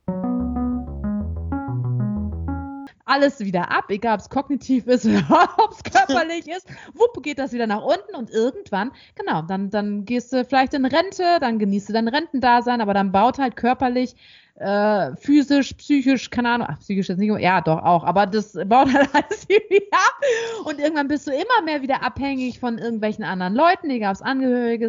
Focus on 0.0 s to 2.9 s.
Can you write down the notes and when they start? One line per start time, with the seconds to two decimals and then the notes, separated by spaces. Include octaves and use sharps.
0.08 F#3
0.24 B3
0.40 C#2
0.56 B3
0.72 C#2
0.87 C#2
1.04 G#3
1.20 E2
1.36 E2
1.52 C#4
1.68 B2
1.84 B2
2.00 G#3
2.16 E2
2.32 E2
2.48 C#4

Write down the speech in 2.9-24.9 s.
alles wieder ab, egal ob es kognitiv ist oder ob es körperlich ist. Wupp, geht das wieder nach unten und irgendwann, genau, dann, dann gehst du vielleicht in Rente, dann genießt du dein Rentendasein, aber dann baut halt körperlich, äh, physisch, psychisch, keine Ahnung, ach, psychisch jetzt nicht, ja, doch auch, aber das baut halt alles irgendwie ab und irgendwann bist du immer mehr wieder abhängig von irgendwelchen anderen Leuten, ob es Angehörige